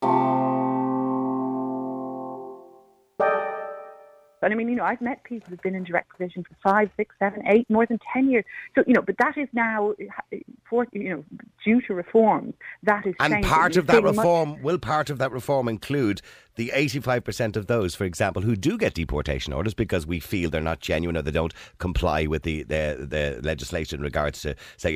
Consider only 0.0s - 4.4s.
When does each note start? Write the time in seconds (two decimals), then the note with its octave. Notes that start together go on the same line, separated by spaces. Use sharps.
0.02 C3 F3 A3 D6
3.20 A4 D5 D#5 G5